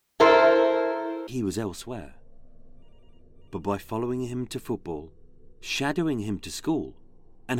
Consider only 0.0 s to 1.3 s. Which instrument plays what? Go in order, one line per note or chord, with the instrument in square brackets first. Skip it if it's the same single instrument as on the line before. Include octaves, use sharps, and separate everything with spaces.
[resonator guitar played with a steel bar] E4 A4 A#4 C5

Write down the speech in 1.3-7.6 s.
he was elsewhere. But by following him to football, shadowing him to school, and